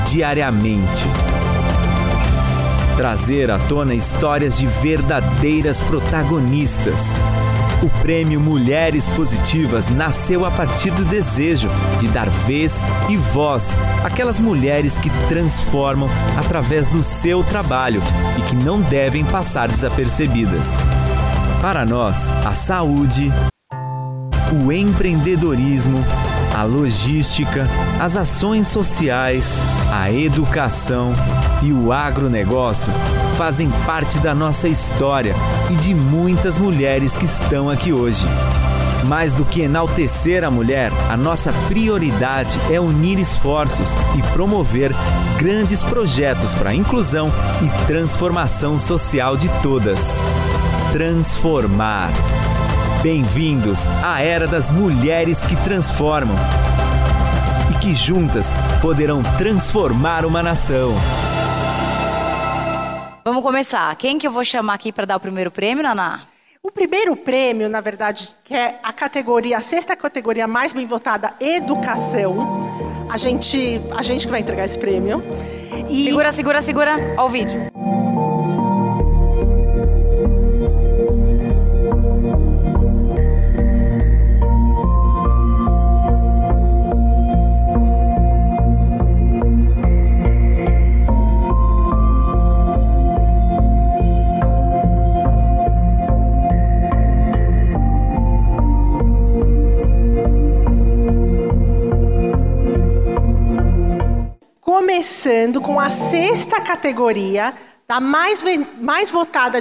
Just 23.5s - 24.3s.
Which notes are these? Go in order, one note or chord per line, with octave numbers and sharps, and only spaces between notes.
C3 A5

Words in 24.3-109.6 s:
o empreendedorismo, a logística, as ações sociais, a educação e o agronegócio fazem parte da nossa história e de muitas mulheres que estão aqui hoje. Mais do que enaltecer a mulher, a nossa prioridade é unir esforços e promover grandes projetos para a inclusão e transformação social de todas. Transformar. Bem-vindos à era das mulheres que transformam e que juntas poderão transformar uma nação. Vamos começar. Quem que eu vou chamar aqui para dar o primeiro prêmio, Naná? O primeiro prêmio, na verdade, que é a categoria, a sexta categoria mais bem votada, educação. A gente, a gente que vai entregar esse prêmio. E... Segura, segura, segura. Olha o vídeo. Começando com a sexta categoria, da mais, mais votada